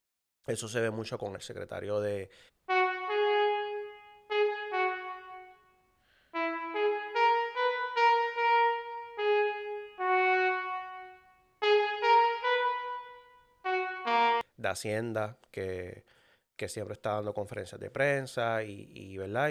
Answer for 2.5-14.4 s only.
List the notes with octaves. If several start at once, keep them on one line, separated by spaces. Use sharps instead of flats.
F#4
G#4
G#4
F#4
E4
G#4
A#4
B4
A#4
A#4
G#4
F#4
G#4
A#4
B4
F#4
A#3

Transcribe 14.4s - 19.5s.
Hacienda, que, siempre está dando conferencias de prensa y, ¿verdad?